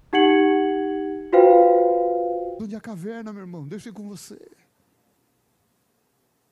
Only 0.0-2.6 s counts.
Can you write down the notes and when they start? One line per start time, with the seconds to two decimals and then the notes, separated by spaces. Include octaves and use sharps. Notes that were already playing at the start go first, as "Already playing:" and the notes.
0.13 D#4 G4 F#5 G#6 C#7 F#7
1.33 F4 F#4 B4 C5 F5 G5